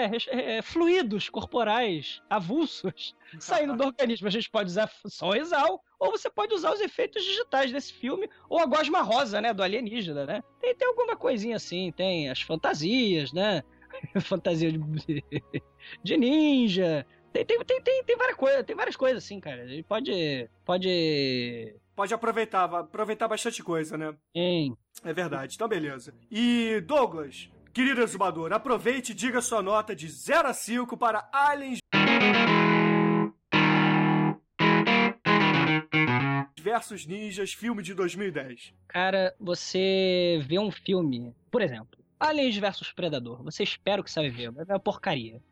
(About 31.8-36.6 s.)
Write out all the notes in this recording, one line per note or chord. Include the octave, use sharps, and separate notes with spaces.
D#3 G3
A#3 C#4
G#3 B3
G3 A#3
E3 G#3
D#3 G3
E3 G#3
G3 A#3
E3 G#3
D#3 G3
C#3 E3
D#3
D#3
B2
C#3